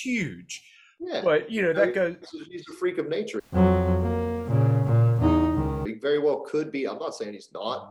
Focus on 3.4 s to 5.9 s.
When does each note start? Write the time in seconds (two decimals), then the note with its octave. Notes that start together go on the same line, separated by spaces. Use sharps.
3.53 F2 F#3
4.01 A#3
4.46 A#2 C#3
4.86 A#2
5.21 E2 D#4
5.55 C#2 D#3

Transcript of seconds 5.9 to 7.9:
He very well could be. I'm not saying he's not.